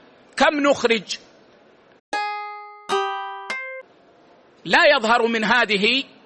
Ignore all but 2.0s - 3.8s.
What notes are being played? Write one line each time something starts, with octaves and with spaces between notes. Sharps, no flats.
G#4
G4 B5 D#6
C5